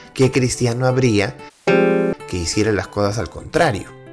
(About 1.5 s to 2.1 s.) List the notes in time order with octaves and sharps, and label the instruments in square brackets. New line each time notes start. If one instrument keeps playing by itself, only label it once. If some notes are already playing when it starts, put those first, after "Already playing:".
[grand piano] F3 G#3 C4 [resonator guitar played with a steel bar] G3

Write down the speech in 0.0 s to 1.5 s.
¿qué cristiano habría